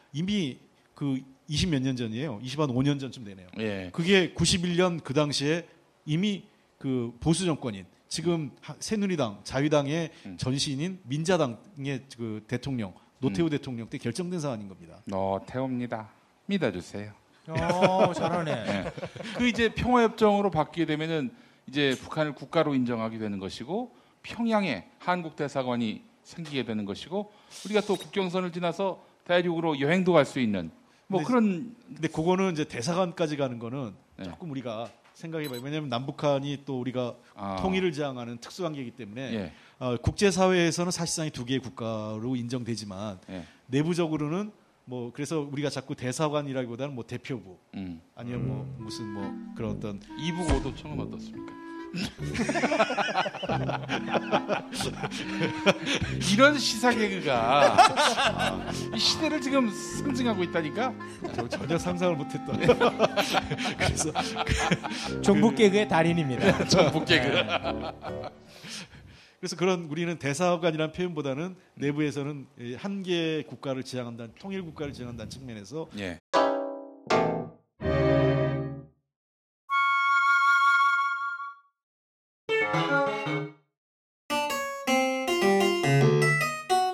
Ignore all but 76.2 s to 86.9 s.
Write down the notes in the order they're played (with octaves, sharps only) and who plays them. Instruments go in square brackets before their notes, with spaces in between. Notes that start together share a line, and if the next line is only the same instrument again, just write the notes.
[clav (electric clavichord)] C#4 D#4 E4 G4 B4 C#5
A1 B2 D#3 A3 G4 F5
[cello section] D#2 C#3 E4 G4 C#5 D#5
[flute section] C#6 F6
[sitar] A4
G#2
D#3
C#4
G#3
D3
[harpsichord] D4
C#5
C4
F4
G3
F4
C#3
D2
E5
D#5
F#4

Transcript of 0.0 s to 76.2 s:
이미 그 20 몇 년 전이에요. 20한 5년 전쯤 되네요. 예. 그게 91년 그 당시에 이미 그 보수 정권인 지금 하- 새누리당, 자유당의 음. 전신인 민자당의 그 대통령 노태우 대통령 때 결정된 사안인 겁니다. 노태우입니다. 믿어주세요. 어, 잘하네. 예. 그 이제 평화협정으로 바뀌게 되면은 이제 북한을 국가로 인정하게 되는 것이고 평양에 한국 대사관이 생기게 되는 것이고 우리가 또 국경선을 지나서 대륙으로 여행도 갈 수 있는 뭐 근데 그런 근데 그거는 이제 대사관까지 가는 거는 네. 조금 우리가 생각해봐요. 왜냐하면 남북한이 또 우리가 아. 통일을 지향하는 특수관계이기 때문에 예. 어, 국제사회에서는 사실상 두 개의 국가로 인정되지만 예. 내부적으로는 뭐 그래서 우리가 자꾸 대사관이라기보다는 뭐 대표부 음. 아니면 뭐 무슨 뭐 그런 어떤 이북 오도청은 어떻습니까? 이런 시사 개그가 이 시대를 지금 상징하고 있다니까. 저 전혀 상상을 못했던. 그래서 종북 개그의 달인입니다. 전북 개그. 그래서 그런 우리는 대사관이라는 표현보다는 내부에서는 이한 개의 국가를 지향한다는 통일 국가를 지향한다는 측면에서 예.